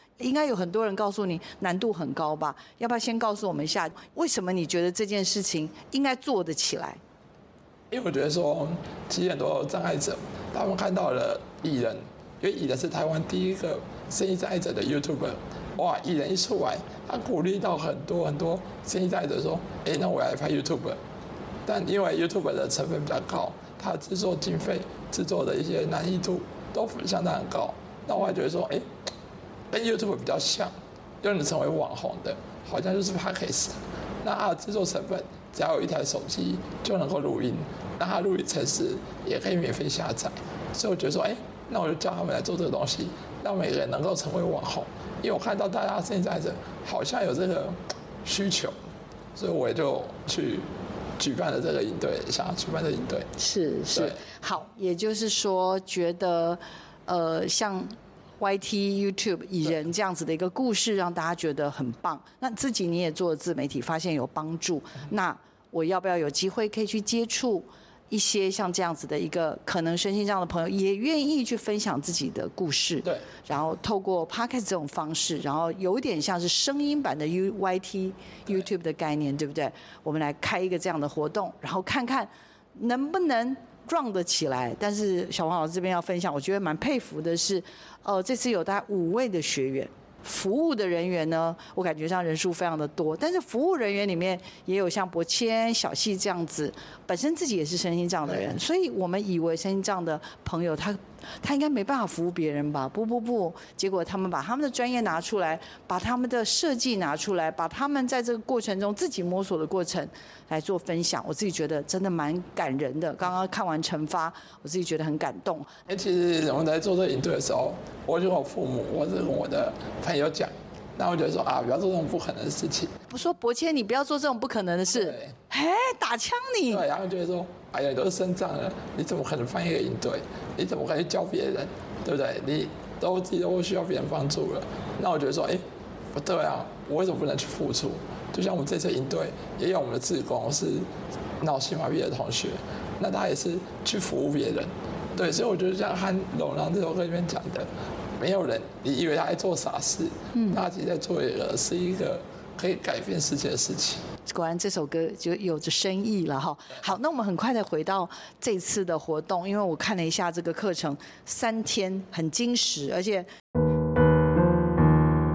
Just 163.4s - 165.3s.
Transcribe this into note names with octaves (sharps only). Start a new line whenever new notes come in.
D#2 B4
D#2 B4
F3 C5
D#2